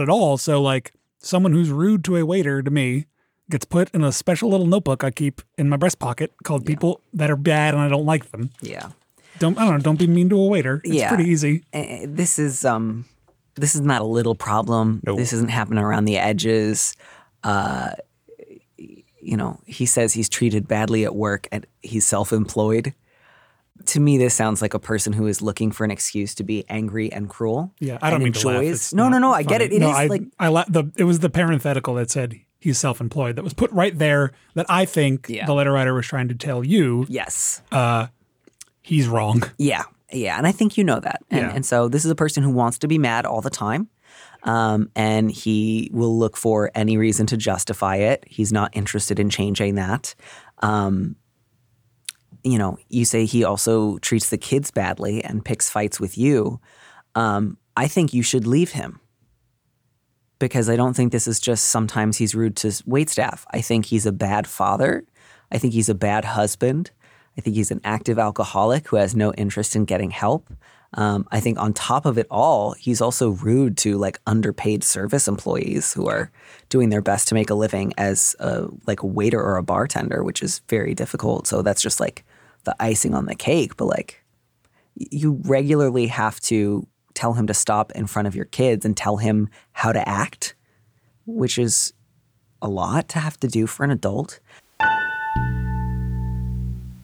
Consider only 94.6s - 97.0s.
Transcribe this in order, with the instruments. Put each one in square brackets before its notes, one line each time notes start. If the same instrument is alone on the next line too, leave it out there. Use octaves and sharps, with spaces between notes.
[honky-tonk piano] A5 F#6
[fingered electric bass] B1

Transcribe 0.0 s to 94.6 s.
at all. So like someone who's rude to a waiter to me gets put in a special little notebook I keep in my breast pocket called people that are bad and I don't like them. Yeah. Don't I don't know, don't be mean to a waiter. It's Yeah. pretty easy. Uh, this is um this is not a little problem. This isn't happening around the edges. Uh you know, he says he's treated badly at work and he's self-employed. To me, this sounds like a person who is looking for an excuse to be angry and cruel. Yeah, I don't mean to laugh. enjoys. It's no, no, no. I get funny. it. It is no, I, like I la- the it was the parenthetical that said he's self-employed that was put right there that I think Yeah. the letter writer was trying to tell you yes, uh, he's wrong. yeah, yeah, and I think you know that. And, Yeah. and so this is a person who wants to be mad all the time, um, and he will look for any reason to justify it. He's not interested in changing that. Um, you know, you say he also treats the kids badly and picks fights with you. Um, I think you should leave him because I don't think this is just sometimes he's rude to waitstaff. I think he's a bad father. I think he's a bad husband. I think he's an active alcoholic who has no interest in getting help. Um, I think on top of it all, he's also rude to like underpaid service employees who are doing their best to make a living as a like a waiter or a bartender, which is very difficult. So that's just like the icing on the cake. But like you regularly have to tell him to stop in front of your kids and tell him how to act, which is a lot to have to do for an adult.